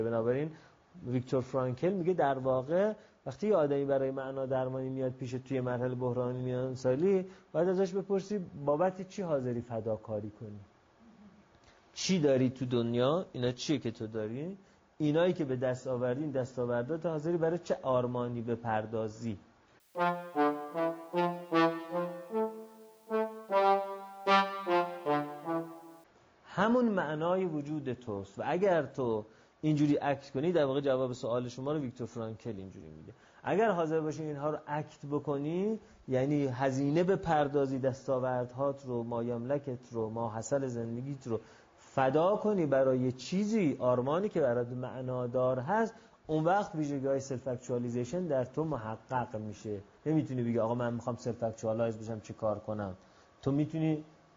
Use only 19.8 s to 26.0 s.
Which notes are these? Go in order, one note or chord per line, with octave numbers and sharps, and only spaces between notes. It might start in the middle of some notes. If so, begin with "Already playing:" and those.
F3
D3
E3
F3
E3
F3
A3
A3
G3
G3
F3
D3
E3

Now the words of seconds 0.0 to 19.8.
بنابراین ویکتور فرانکل میگه در واقع وقتی یه آدمی برای معنا درمانی میاد پیش توی مرحله بحرانی میان سالی باید ازش بپرسی بابت چی حاضری فداکاری کنی؟ چی داری تو دنیا؟ اینا چیه که تو داری؟ اینایی که به دست آوردی این دستاوردات حاضری برای چه آرمانی به پردازی